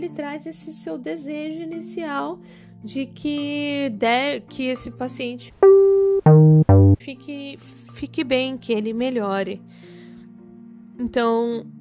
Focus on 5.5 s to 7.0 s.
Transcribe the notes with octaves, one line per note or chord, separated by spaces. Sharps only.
G4
D#3
G2